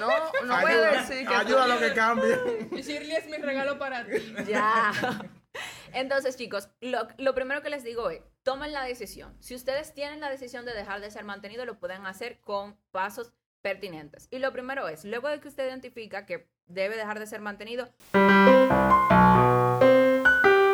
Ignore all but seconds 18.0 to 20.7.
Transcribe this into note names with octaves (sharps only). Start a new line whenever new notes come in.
G3
G3
C4
C2
C6
B1
B2
C4
F#6
G4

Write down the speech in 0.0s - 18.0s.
No, no voy a Ayuda, decir que ayuda a lo que cambie. Shirley es mi regalo para ti. Ya. Entonces, chicos, lo, lo primero que les digo es, tomen la decisión. Si ustedes tienen la decisión de dejar de ser mantenido, lo pueden hacer con pasos pertinentes. Y lo primero es, luego de que usted identifica que debe dejar de ser mantenido,